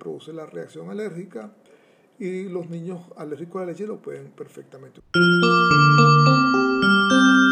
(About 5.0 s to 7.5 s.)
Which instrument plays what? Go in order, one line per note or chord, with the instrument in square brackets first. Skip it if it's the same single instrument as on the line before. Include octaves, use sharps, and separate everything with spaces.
[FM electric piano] F3 [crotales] F6
[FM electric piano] A#3 [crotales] D6
[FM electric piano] D3 [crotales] D6
[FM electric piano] A#3 [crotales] D6
[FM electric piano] C4 [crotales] D6
[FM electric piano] G4
[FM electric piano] G3 [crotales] F6
[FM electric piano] C4 [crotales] G6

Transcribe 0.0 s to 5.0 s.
produce la reacción alérgica, y los niños alérgicos a la leche lo pueden perfectamente